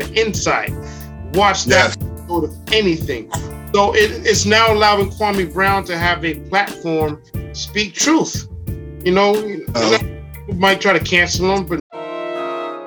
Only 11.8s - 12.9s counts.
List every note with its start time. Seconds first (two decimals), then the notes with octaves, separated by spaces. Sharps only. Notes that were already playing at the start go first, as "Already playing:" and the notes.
11.93 D#3 F3 D#4 A#4 E5
12.35 C#3 C#4 D#6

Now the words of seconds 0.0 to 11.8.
the inside. Watch that go to anything. So it, it's now allowing Kwame Brown to have a platform, speak truth. You know, Uh, people might try to cancel him, but